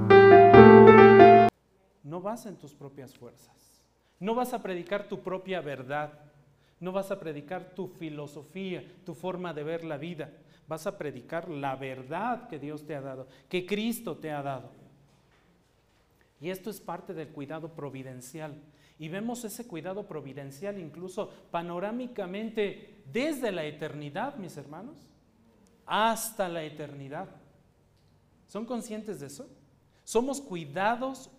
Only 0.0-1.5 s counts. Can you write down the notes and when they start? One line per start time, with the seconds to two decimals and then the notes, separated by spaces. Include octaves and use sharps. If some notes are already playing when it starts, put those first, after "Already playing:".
Already playing: A2 G3
0.10 G4
0.31 F4
0.53 A#2 A3 G4
0.87 A4
0.98 G4
1.19 F4